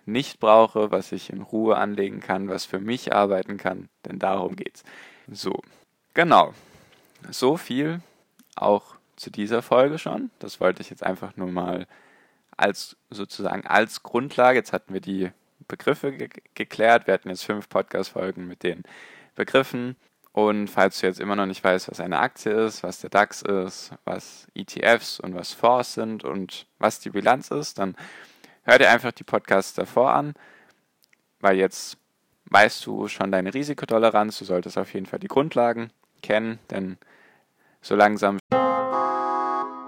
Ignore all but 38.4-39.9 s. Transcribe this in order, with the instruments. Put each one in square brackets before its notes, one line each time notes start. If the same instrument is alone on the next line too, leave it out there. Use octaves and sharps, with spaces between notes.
[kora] C4 [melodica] G#4 F5
[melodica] E4 F#4 G#4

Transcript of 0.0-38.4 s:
nicht brauche, was ich in Ruhe anlegen kann, was für mich arbeiten kann? Denn darum geht's. So, genau. So viel auch zu dieser Folge schon. Das wollte ich jetzt einfach nur mal als sozusagen als Grundlage. Jetzt hatten wir die Begriffe ge geklärt. Wir hatten jetzt fünf Podcast-Folgen mit den Begriffen. Und falls du jetzt immer noch nicht weißt, was eine Aktie ist, was der DAX ist, was ETFs und was Fonds sind und was die Bilanz ist, dann hör dir einfach die Podcasts davor an, weil jetzt weißt du schon deine Risikotoleranz. Du solltest auf jeden Fall die Grundlagen kennen, denn so langsam